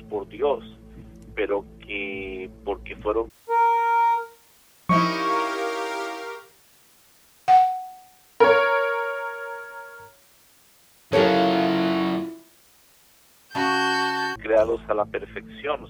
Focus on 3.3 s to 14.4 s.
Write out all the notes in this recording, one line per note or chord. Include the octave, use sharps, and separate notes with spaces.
A#4
F3 C#4 D#4 E4 G4 A#4 F5 C#6
F#5
A#4 C#5
C#3 F#3 E4 F4 G4 A4 A#4 C#5
C#3 F#4 A5 G6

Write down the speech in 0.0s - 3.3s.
por Dios pero que porque fueron